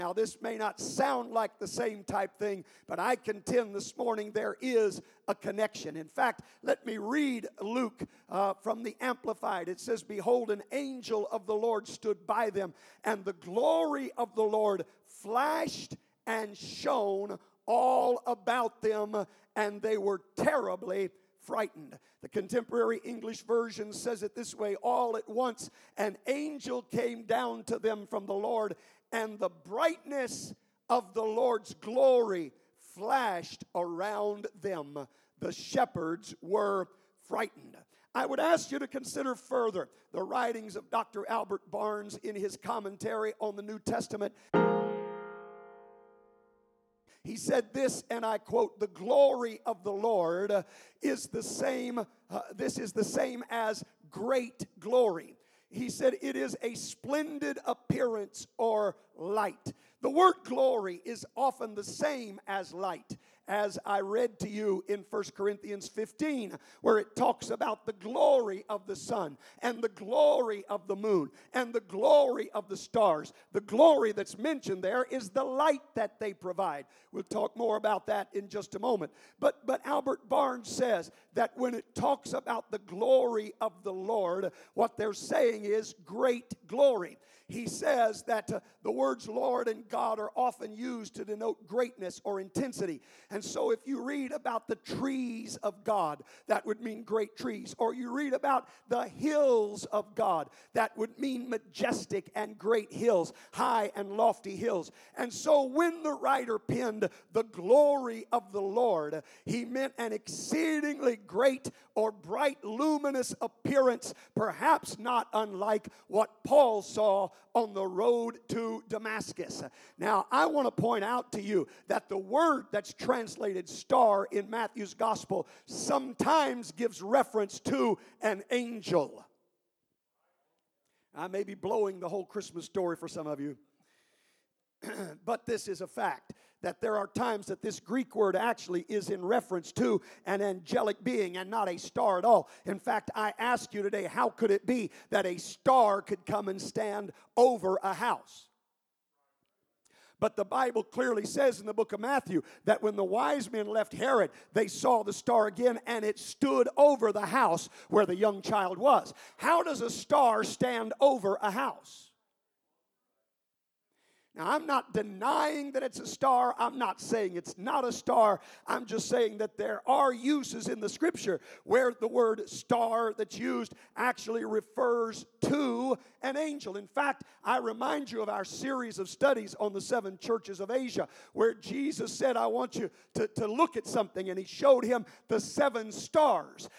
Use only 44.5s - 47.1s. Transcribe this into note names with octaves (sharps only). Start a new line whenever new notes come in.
F3 G#3 A#3 A#5